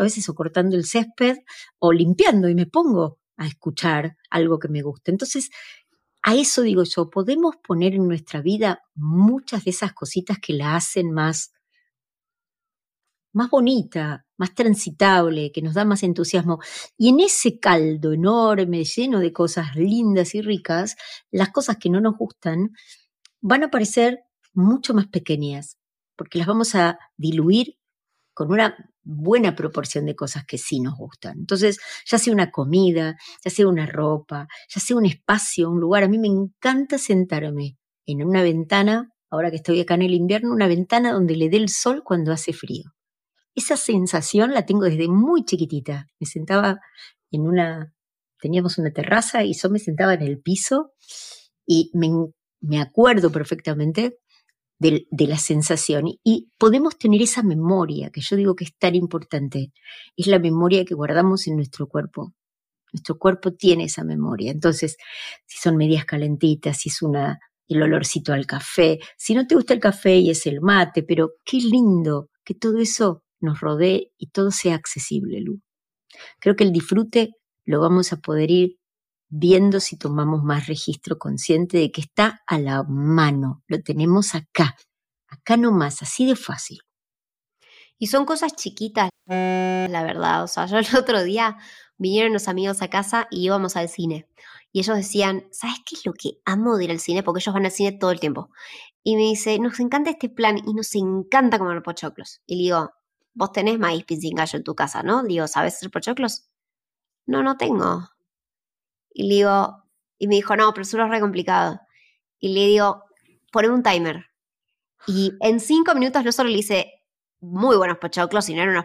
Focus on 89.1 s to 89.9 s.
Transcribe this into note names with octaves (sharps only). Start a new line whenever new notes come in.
F#3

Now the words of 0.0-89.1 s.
a veces o cortando el césped o limpiando y me pongo a escuchar algo que me gusta. Entonces, a eso digo yo, podemos poner en nuestra vida muchas de esas cositas que la hacen más, más bonita, más transitable, que nos da más entusiasmo. Y en ese caldo enorme, lleno de cosas lindas y ricas, las cosas que no nos gustan van a parecer mucho más pequeñas, porque las vamos a diluir con una buena proporción de cosas que sí nos gustan. Entonces, ya sea una comida, ya sea una ropa, ya sea un espacio, un lugar, a mí me encanta sentarme en una ventana, ahora que estoy acá en el invierno, una ventana donde le dé el sol cuando hace frío. Esa sensación la tengo desde muy chiquitita. Me sentaba en una, teníamos una terraza y yo me sentaba en el piso y me, me acuerdo perfectamente de, la sensación. Y podemos tener esa memoria, que yo digo que es tan importante, es la memoria que guardamos en nuestro cuerpo. Nuestro cuerpo tiene esa memoria. Entonces, si son medias calentitas, si es una, el olorcito al café, si no te gusta el café y es el mate, pero qué lindo que todo eso nos rodee y todo sea accesible, Lu. Creo que el disfrute lo vamos a poder ir viendo si tomamos más registro consciente de que está a la mano, lo tenemos acá, acá nomás, así de fácil. Y son cosas chiquitas,